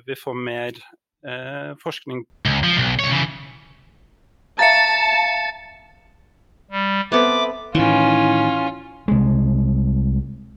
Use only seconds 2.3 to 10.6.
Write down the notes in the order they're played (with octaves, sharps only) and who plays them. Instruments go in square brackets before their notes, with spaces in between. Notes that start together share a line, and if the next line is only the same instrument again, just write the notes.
[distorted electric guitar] C#2
F3
B1
C2 C#5
C#3 E3
[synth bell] E5 F5 A#5 [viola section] A5 [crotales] A6 C#7
[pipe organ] G3
[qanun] B3 C4 A4 [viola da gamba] B4 [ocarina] E5 [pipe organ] D6
[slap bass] A2 D#3 [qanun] E3 [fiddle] C#4 F4
[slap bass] C2 G#3